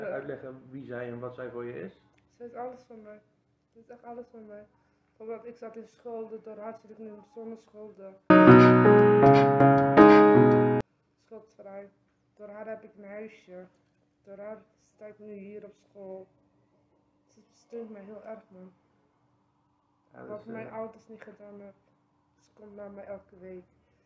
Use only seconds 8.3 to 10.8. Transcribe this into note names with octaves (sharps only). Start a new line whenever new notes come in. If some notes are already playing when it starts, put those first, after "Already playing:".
Already playing: F#3 D#4
B2
G#3
C#3
C#3
G#3 D#4
B2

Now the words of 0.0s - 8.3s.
uitleggen wie zij en wat zij voor je is? Zij is alles van mij. Ze is echt alles van mij. Bijvoorbeeld, ik zat in school, door haar zit ik nu zonder school,